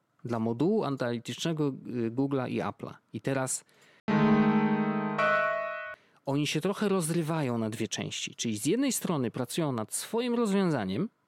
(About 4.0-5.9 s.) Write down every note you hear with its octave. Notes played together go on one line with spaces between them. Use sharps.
D#3 G#3 A3
D#5 E5 C#6 E6 F#6 D7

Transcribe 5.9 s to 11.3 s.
oni się trochę rozrywają na dwie części. Czyli z jednej strony pracują nad swoim rozwiązaniem